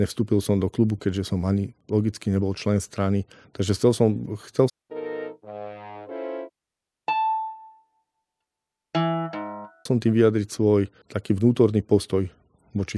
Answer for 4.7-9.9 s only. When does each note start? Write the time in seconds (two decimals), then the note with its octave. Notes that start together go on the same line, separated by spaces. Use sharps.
4.91 B2 F3 D#4 A4 A#4
5.44 G#2
6.07 C#4 E4 F4 A4 C5
7.08 A5
8.95 E3
9.33 G#2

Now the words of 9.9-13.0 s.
som tým vyjadriť svoj taký vnútorný postoj voči